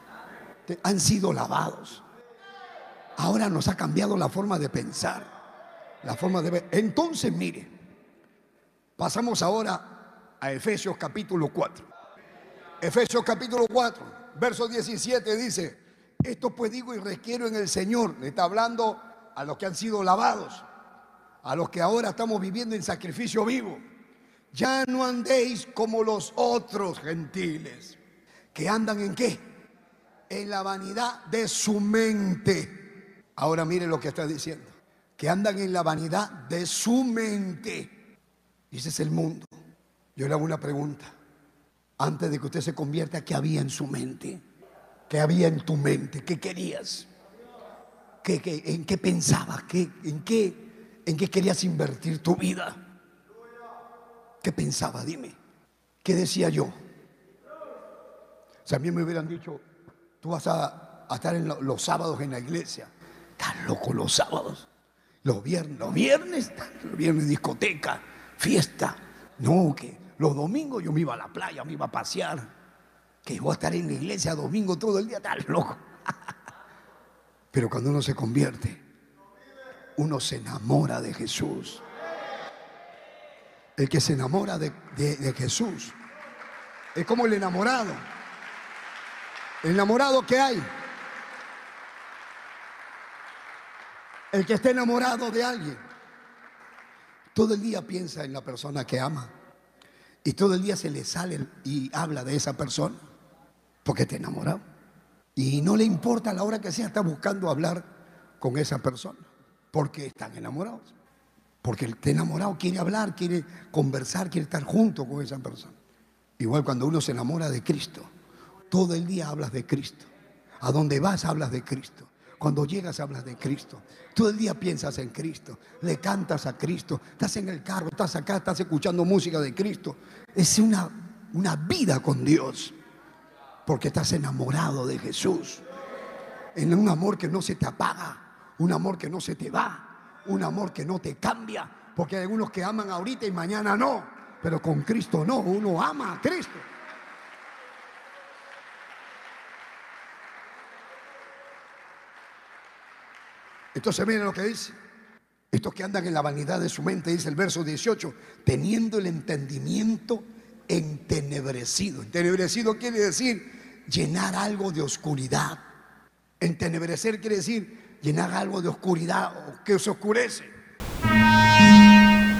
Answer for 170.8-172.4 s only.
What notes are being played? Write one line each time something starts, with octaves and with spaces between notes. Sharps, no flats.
A2 D#4
G#3